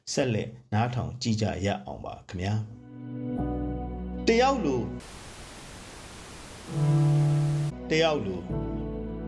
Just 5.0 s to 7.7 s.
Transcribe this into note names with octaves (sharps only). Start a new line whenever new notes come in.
D3 E3